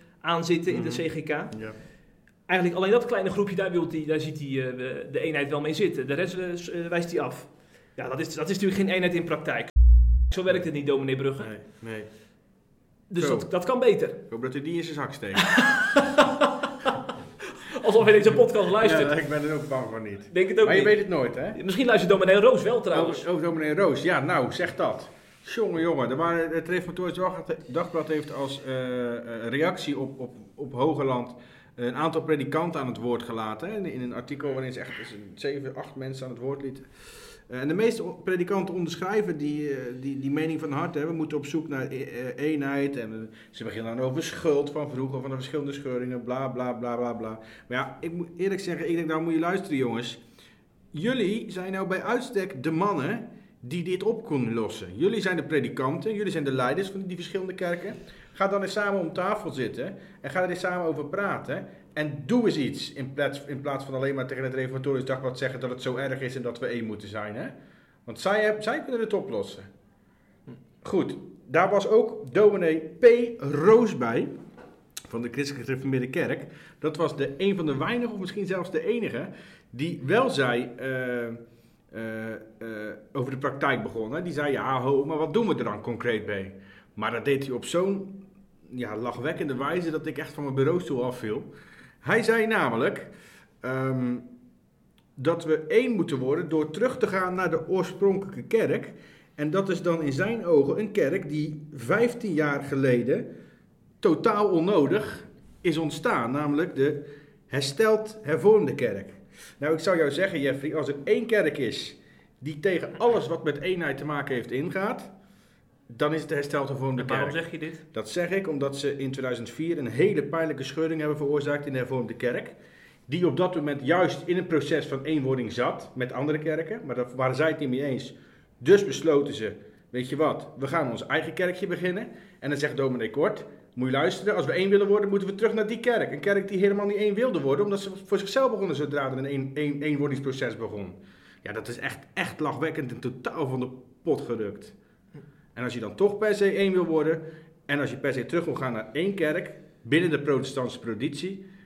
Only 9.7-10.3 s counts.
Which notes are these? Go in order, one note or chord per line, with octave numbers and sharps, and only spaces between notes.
A#1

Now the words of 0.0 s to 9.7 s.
aanzitten in de Mhm. CGK. Ja. Eigenlijk alleen dat kleine groepje, daar, wilt hij, daar ziet hij eh, de eenheid wel mee zitten. De rest eh, wijst hij af. Ja, dat is, dat is natuurlijk geen eenheid in praktijk.